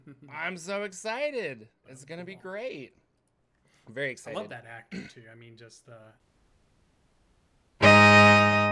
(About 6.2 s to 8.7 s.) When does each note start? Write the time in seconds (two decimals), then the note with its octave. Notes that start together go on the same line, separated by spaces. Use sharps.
7.82 G#2 D#4 D#5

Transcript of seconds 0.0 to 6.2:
I'm so excited. It's gonna be great. I'm very excited. I love that actor too. I mean, just the